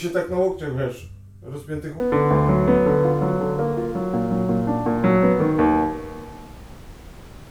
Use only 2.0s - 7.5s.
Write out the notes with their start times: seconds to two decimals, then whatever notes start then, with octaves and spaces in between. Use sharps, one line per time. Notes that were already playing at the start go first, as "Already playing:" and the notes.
Already playing: B3
2.12 D3
2.31 D2
2.49 F#3
2.68 B3
2.86 D3
3.04 F4
3.22 F#3
3.40 D3
3.59 A#3
3.77 F4
3.95 F#3
4.14 A#2
4.31 F#3
4.49 A#2
4.67 D4
4.86 A#2
5.04 F#3
5.23 B3
5.40 D#3
5.58 D#2